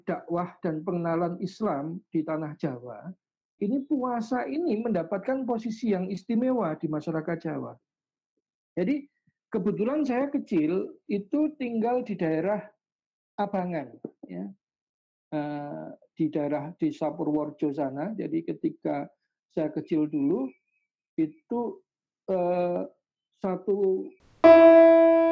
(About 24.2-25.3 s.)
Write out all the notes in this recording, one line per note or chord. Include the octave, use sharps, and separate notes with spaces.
E4